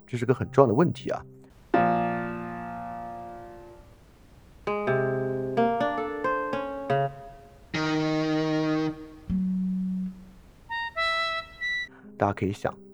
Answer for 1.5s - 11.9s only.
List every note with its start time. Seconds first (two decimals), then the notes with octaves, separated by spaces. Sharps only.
1.74 A#2 F3
4.67 G#3
4.87 C3
5.57 A#3
5.80 D4
5.98 A4
6.24 C5
6.53 C#4
6.90 C#3
7.75 D#3
9.30 F#3
10.69 A#5
10.95 E5
11.61 B6